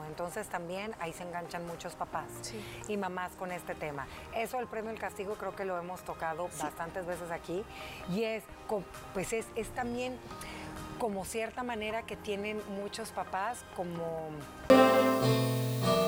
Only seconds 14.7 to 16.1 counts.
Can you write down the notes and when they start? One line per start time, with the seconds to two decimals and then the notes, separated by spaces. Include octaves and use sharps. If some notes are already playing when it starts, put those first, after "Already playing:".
Already playing: A2 G3 C4 D4 F#4 A4
15.21 B2 A3 C4
15.82 F#2 E3 B3 D4